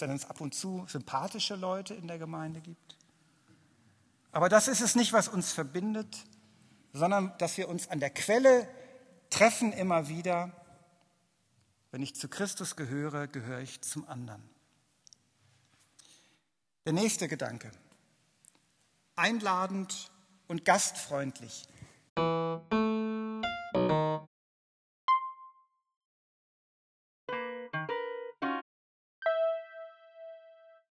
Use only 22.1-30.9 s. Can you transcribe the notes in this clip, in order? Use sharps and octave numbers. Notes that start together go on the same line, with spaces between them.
E3
A3
F5
B1
D#3
C6
A#3 B4
D#3
A#4 B4
C#4 D#4 F4 F#4
E5 G6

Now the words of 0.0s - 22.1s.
wenn es ab und zu sympathische Leute in der Gemeinde gibt. Aber das ist es nicht, was uns verbindet, sondern dass wir uns an der Quelle treffen immer wieder. Wenn ich zu Christus gehöre, gehöre ich zum anderen. Der nächste Gedanke. Einladend und gastfreundlich.